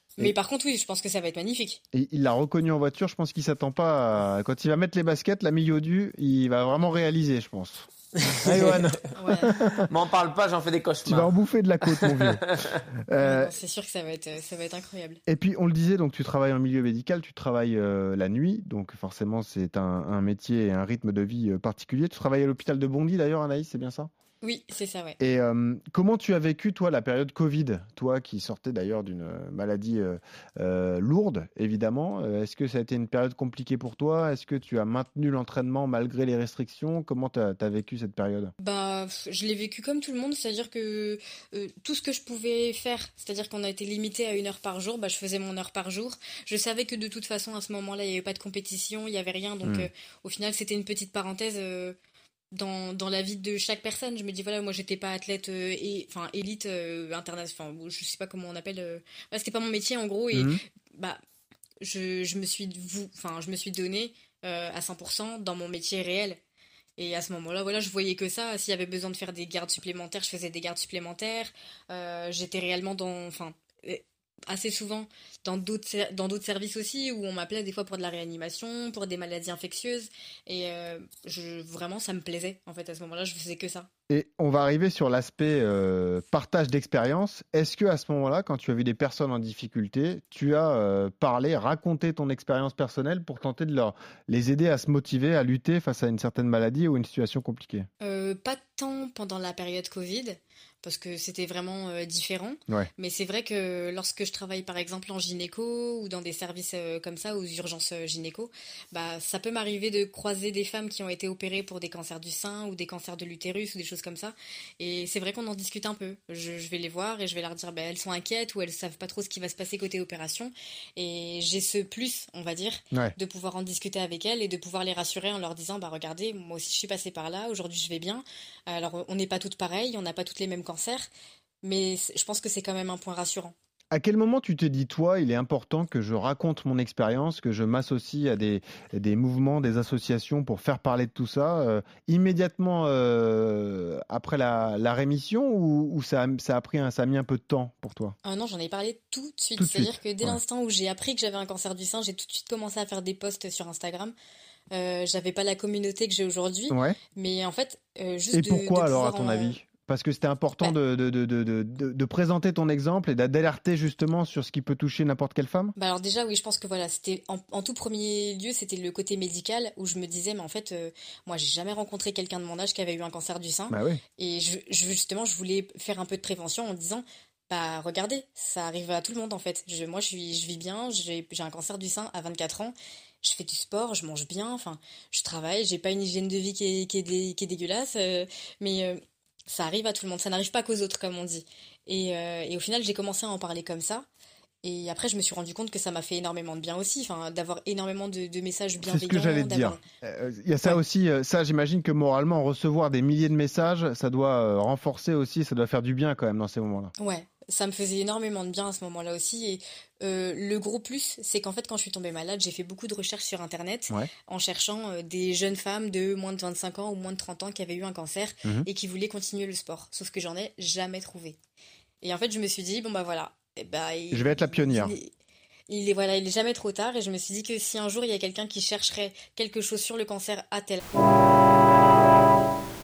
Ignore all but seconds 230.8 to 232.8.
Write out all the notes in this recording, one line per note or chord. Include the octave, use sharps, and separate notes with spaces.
A#2 C#3 G3 E4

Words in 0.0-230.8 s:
Et- Mais par contre, oui, je pense que ça va être magnifique. Et il l'a reconnu en voiture. Je pense qu'il s'attend pas. À... Quand il va mettre les baskets, la milieu du, il va vraiment réaliser, je pense. Johan, M'en parle pas, j'en fais des tu vas cauchemars. en bouffer de la côte, mon vieux. Euh, C'est sûr que ça va être, ça va être incroyable. et puis on le disait, donc tu travailles en milieu médical, tu travailles euh, la nuit, donc forcément c'est un, un métier et un rythme de vie euh, particulier. Tu travailles à l'hôpital de Bondy d'ailleurs, Anaïs, c'est bien ça? Oui, c'est ça, ouais. Et euh, comment tu as vécu, toi, la période Covid? Toi qui sortais d'ailleurs d'une maladie euh, euh, lourde, évidemment. Euh, Est-ce que ça a été une période compliquée pour toi? Est-ce que tu as maintenu l'entraînement malgré les restrictions? Comment tu as, vécu cette période? Bah, je l'ai vécu comme tout le monde, c'est-à-dire que euh, tout ce que je pouvais faire, c'est-à-dire qu'on a été limité à une heure par jour, bah je faisais mon heure par jour. Je savais que de toute façon à ce moment-là il n'y avait pas de compétition, il y avait rien, donc Mm. euh, au final c'était une petite parenthèse euh, dans dans la vie de chaque personne. Je me dis voilà moi j'étais pas athlète euh, et enfin élite euh, internationale, enfin je sais pas comment on appelle, euh, ouais, c'était pas mon métier en gros et Mhm. bah je je me suis vous enfin je me suis donné euh, à 100% dans mon métier réel. Et à ce moment-là, voilà, je voyais que ça. S'il y avait besoin de faire des gardes supplémentaires, je faisais des gardes supplémentaires. Euh, J'étais réellement dans, enfin, assez souvent dans d'autres dans d'autres services aussi où on m'appelait des fois pour de la réanimation, pour des maladies infectieuses et euh, vraiment ça me plaisait en fait à ce moment-là, je faisais que ça. Et on va arriver sur l'aspect euh, partage d'expérience. Est-ce que à ce moment-là, quand tu as vu des personnes en difficulté, tu as euh, parlé, raconté ton expérience personnelle pour tenter de leur les aider à se motiver à lutter face à une certaine maladie ou une situation compliquée? Euh, pas tant pendant la période Covid, parce que c'était vraiment différent. Ouais. Mais c'est vrai que lorsque je travaille par exemple en gynéco ou dans des services comme ça, aux urgences gynéco, bah ça peut m'arriver de croiser des femmes qui ont été opérées pour des cancers du sein ou des cancers de l'utérus ou des choses comme ça. Et c'est vrai qu'on en discute un peu. Je, je vais les voir et je vais leur dire, bah, elles sont inquiètes ou elles savent pas trop ce qui va se passer côté opération. Et j'ai ce plus, on va dire, Ouais. de pouvoir en discuter avec elles et de pouvoir les rassurer en leur disant bah regardez moi aussi je suis passée par là aujourd'hui je vais bien alors on n'est pas toutes pareilles on n'a pas toutes les mêmes cancers mais je pense que c'est quand même un point rassurant À quel moment tu t'es dit, toi, il est important que je raconte mon expérience, que je m'associe à des, des mouvements, des associations pour faire parler de tout ça, euh, immédiatement euh, après la, la rémission ou, ou ça, a- ça, a pris un, ça a mis un peu de temps pour toi? Ah non j'en ai parlé tout de suite. Tout de c'est à dire suite, que dès ouais. l'instant où j'ai appris que j'avais un cancer du sein j'ai tout de suite commencé à faire des posts sur Instagram. Euh, j'avais pas la communauté que j'ai aujourd'hui. Ouais. mais en fait euh, juste Et de- pourquoi de alors, à ton en- avis? Parce que c'était important de, de, de, de, de, présenter ton exemple et d'a- d'alerter justement sur ce qui peut toucher n'importe quelle femme? Bah alors déjà oui je pense que voilà c'était en, en tout premier lieu c'était le côté médical où je me disais mais en fait euh, moi j'ai jamais rencontré quelqu'un de mon âge qui avait eu un cancer du sein. Bah oui. et je, je justement je voulais faire un peu de prévention en disant bah regardez ça arrive à tout le monde en fait. Je, moi je suis je vis bien j'ai j'ai un cancer du sein à 24 ans je fais du sport je mange bien enfin je travaille j'ai pas une hygiène de vie qui est qui est, dé- qui est dégueulasse euh, mais euh, ça arrive à tout le monde ça n'arrive pas qu'aux autres comme on dit et, euh, et au final j'ai commencé à en parler comme ça et après, je me suis rendu compte que ça m'a fait énormément de bien aussi, enfin, d'avoir énormément de, de messages C'est bienveillants. ce que j'allais dire. Euh, Il y a ça aussi, euh, ça j'imagine que moralement, recevoir des milliers de messages, ça doit euh, renforcer aussi, ça doit faire du bien quand même dans ces moments-là. Ouais, ça me faisait énormément de bien à ce moment-là aussi. Et euh, le gros plus, c'est qu'en fait, quand je suis tombée malade, j'ai fait beaucoup de recherches sur Internet Ouais. en cherchant euh, des jeunes femmes de moins de 25 ans ou moins de 30 ans qui avaient eu un cancer Mhm. et qui voulaient continuer le sport. Sauf que j'en ai jamais trouvé. Et en fait, je me suis dit, bon bah voilà. il- Je vais être la pionnière. il il est voilà, il est jamais trop tard et je me suis dit que si un jour il y a quelqu'un qui chercherait quelque chose sur le cancer à tel